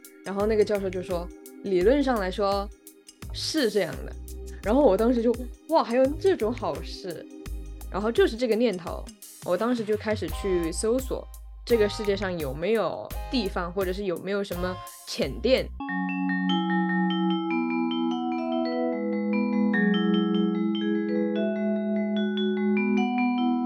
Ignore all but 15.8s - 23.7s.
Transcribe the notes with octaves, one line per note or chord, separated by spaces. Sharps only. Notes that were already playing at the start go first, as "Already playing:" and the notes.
Already playing: C#4 G#5
F#3
C#4
F#3
E4 G#5
F#3
F#3
E4
E4
B3
B3
E4
E4 F#5
B3
E5
E4
B4
E4
G#3
G#3
B3
G#3
F#3 G#4
E4
E4
E4
G#3
E4
G#4
G#3
B4
G#3
F#4 E5
G#3
G#3
G#3
F#4
F#4
G#3
B3
B3 F#5
B3
E4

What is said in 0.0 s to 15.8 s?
然后那个教授就说，理论上来说是这样的。然后我当时就哇，还有这种好事！然后就是这个念头，我当时就开始去搜索这个世界上有没有地方，或者是有没有什么潜店